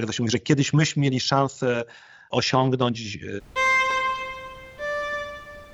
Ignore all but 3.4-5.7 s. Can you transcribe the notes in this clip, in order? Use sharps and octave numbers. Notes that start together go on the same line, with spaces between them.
C5
D5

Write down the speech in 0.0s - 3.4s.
jak się mówi, że kiedyś myśmy mieli szansę osiągnąć e,